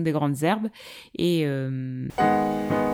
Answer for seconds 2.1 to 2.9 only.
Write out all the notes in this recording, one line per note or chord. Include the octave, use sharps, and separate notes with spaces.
D#3 G#3 B3 F#5
D#3 G#3 B3